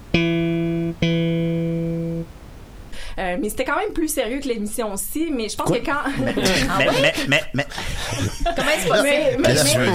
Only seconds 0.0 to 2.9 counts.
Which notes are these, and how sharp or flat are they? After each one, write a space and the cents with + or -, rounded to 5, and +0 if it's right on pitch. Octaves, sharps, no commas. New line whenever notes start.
E3 +25
E3 +15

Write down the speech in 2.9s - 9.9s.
Euh, mais c'était quand même plus sérieux que l'émission aussi. Mais je pense que quand mais, mais, mais, mais, Comment est-ce Mais- mais- possible?